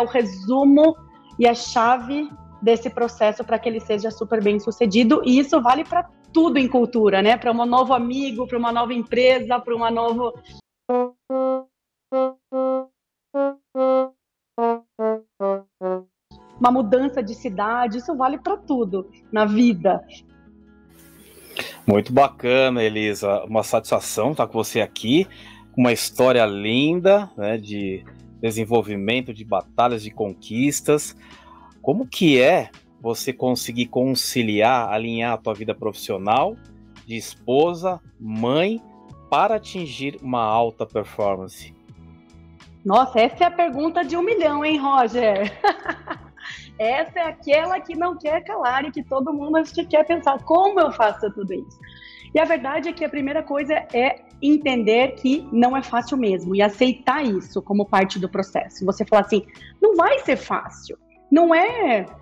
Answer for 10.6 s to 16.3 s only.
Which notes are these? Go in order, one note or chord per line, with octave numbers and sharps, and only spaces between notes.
B3
C4
C4
C4
C#4
C4
A#3
A3
G3
F#3